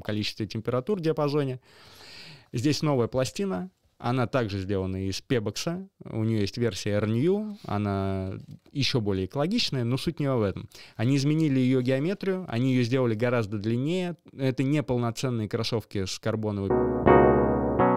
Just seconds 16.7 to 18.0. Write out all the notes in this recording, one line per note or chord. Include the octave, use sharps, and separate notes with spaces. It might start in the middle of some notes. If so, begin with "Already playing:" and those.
Already playing: C#2 B2 A#3 D#4 F#4
C#2 B2 A#3 D#4 F#4
B2 F#3 C#4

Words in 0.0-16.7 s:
количестве температур в диапазоне. Здесь новая пластина, она также сделана из пебокса, у нее есть версия RNU, она еще более экологичная, но суть не в этом. Они изменили ее геометрию, они ее сделали гораздо длиннее. Это не полноценные кроссовки с карбоновой